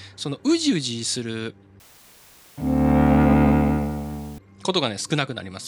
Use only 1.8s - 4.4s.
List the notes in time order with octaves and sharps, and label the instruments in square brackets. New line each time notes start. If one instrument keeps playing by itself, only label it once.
[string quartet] D2 [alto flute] C4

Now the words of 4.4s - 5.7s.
ことがね、少なくなります。